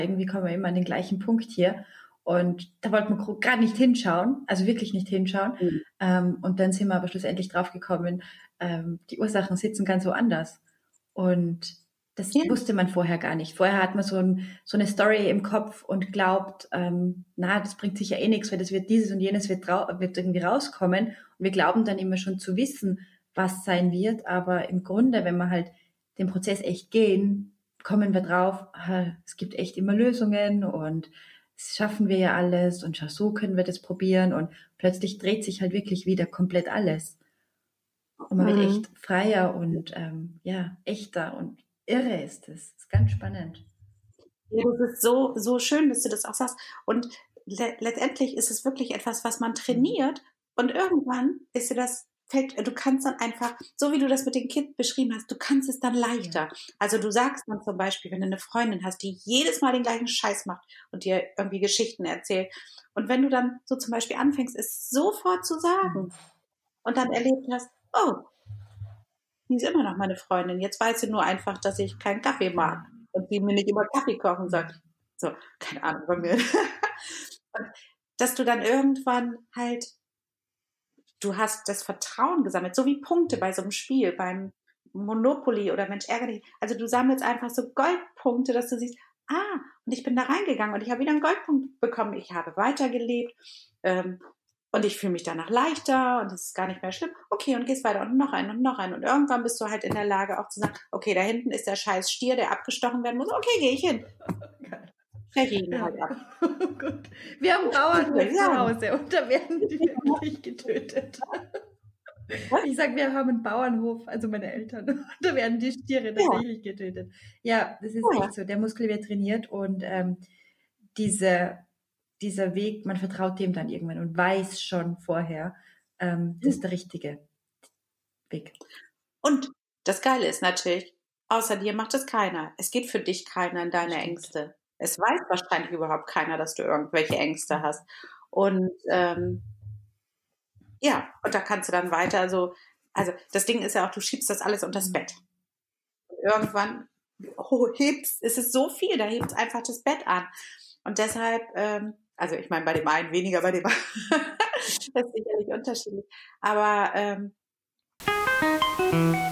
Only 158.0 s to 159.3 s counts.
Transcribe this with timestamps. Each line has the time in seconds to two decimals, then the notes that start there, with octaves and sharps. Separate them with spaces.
158.08 G#4
158.27 C5
158.42 D#4
158.62 C6
158.79 F#4
158.93 E3
159.14 F#5